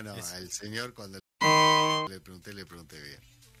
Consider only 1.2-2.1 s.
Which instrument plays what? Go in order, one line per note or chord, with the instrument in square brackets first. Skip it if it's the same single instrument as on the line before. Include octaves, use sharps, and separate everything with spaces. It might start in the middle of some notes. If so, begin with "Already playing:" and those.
[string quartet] D#3 [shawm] B5 [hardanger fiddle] C6